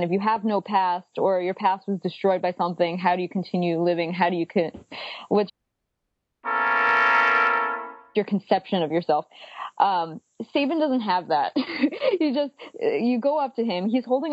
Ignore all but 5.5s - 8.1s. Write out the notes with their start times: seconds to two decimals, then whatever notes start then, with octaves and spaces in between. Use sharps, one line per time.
6.46 A#3 B3 C#4 E4 A4 A#4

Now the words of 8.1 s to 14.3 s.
your conception of yourself? Um, Sabin doesn't have that. you just you go up to him. He's holding